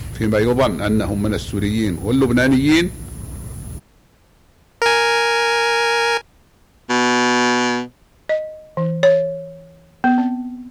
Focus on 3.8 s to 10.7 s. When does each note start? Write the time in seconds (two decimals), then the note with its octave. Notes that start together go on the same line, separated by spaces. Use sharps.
4.82 A#4 G#5
6.90 B2
8.29 D#5
8.77 E3
9.03 C#5
10.04 B3
10.18 C4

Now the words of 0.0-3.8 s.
فيما يظن أنهم من السوريين واللبنانيين